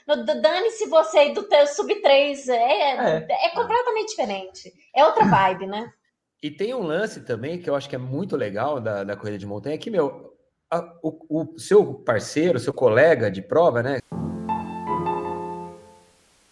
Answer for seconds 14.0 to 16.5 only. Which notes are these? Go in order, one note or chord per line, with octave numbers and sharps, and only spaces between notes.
F2 F3 A3
A5
F2 F3 G#3 B5
A5
A5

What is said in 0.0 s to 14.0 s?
Dane-se você do teu sub-3. É, é, é completamente diferente. É outra vibe, né? E tem um lance também que eu acho que é muito legal da, da corrida de montanha, que, meu, a, o, o, seu parceiro, seu colega de prova, né?